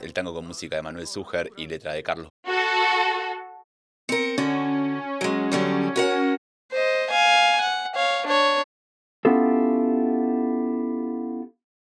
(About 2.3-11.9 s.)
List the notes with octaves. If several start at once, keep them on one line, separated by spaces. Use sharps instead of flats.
F#4 A4
C4 A#4 C#7
D3 C#4 F#4
F#3 G#3
D3 F#3 G3
F#4 A#4 F#5
C5 D#5
F5 G#5
F#5
C#5 F5
D4 C#5
B3 C#4 E4 F4 G4 A4